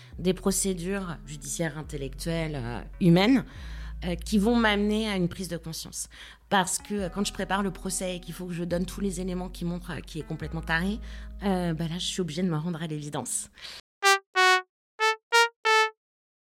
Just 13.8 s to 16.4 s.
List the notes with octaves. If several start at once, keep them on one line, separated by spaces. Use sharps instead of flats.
G4
F#4
A4
A#4
A4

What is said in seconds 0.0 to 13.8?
des procédures judiciaires, intellectuelles, euh, humaines euh, qui vont m'amener à une prise de conscience. Parce que euh, quand je prépare le procès et qu'il faut que je donne tous les éléments qui montrent qu'il est complètement taré, bah là, je suis obligée de me rendre à l'évidence.